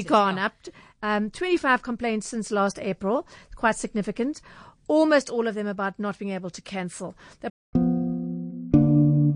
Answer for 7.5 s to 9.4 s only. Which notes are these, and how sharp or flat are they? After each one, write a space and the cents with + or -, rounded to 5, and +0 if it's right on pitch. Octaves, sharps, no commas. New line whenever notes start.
F3 +0 B3 +0
D3 +0 A#3 +0 D4 +20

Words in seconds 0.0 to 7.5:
meet it, gone up. Um, 25 complaints since last April, quite significant. Almost all of them about not being able to cancel. The